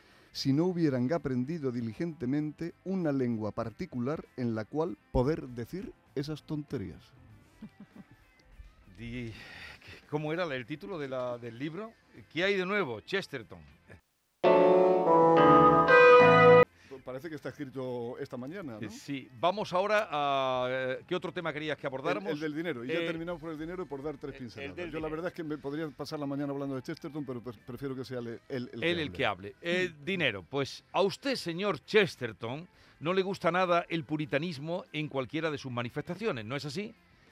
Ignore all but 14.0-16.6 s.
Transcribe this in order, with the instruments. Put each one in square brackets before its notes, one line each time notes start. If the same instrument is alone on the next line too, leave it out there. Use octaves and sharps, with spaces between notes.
[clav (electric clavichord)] F3 A3 D4 [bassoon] F#3
[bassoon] E3 [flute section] B5
[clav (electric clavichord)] D#2 D3 [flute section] D#6
[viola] B4 [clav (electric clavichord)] C5
[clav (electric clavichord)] A1 [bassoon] B3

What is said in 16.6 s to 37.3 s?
Parece que está escrito esta mañana, Eh, Sí, vamos ahora a... eh, ¿Qué otro tema querías que abordáramos? El, el del dinero. Y ya Eh, terminamos por el dinero y por dar tres el- pinceladas. Yo la verdad es que me podría pasar la mañana hablando de Chesterton, pero prefiero que sea él el, el, el que hable. Eh, dinero. Pues a usted, señor Chesterton, no le gusta nada el puritanismo en cualquiera de sus manifestaciones, ¿no es así?